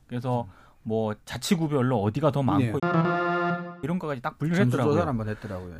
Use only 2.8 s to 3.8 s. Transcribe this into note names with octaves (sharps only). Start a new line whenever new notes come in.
F3
E3
F3